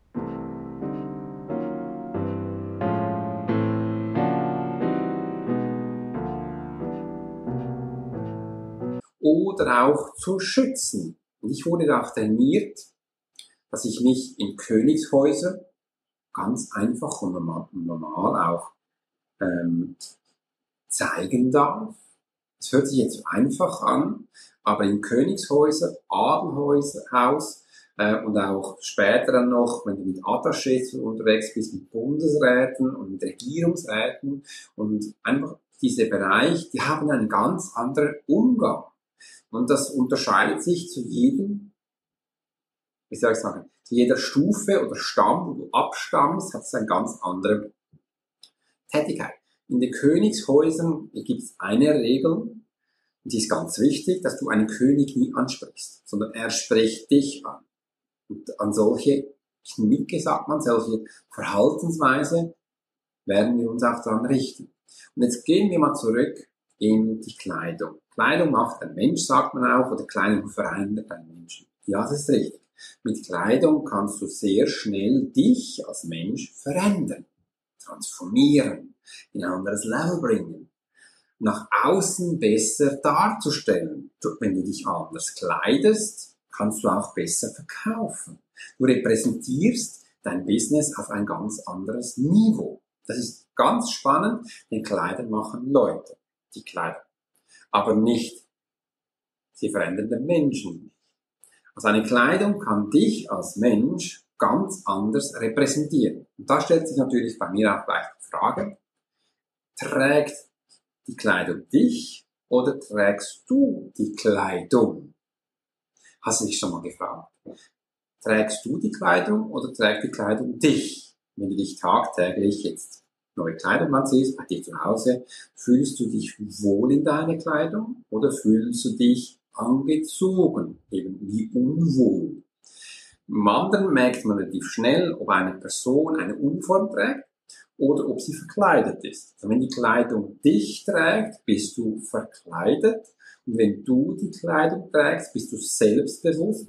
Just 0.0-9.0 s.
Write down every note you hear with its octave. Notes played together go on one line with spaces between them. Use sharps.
C2 C3 E3 A3 C4
D3 G3 C4 D#4
D#3 F#3 A#3 C#4 F4
G2 E3 G3 C4
A2 F3 G#3 C#4 F4
A2 E3 A3 C4
C#3 F3 A#3 D4 F#4
E3 G3 C4 D#4 F#4
B2 G#3 B3 D#4
D2 D3 F3 A#3
E3 G3 B3 D4
C2 B2 G3 A#3
A2 E3 A3
B2 F#3 B3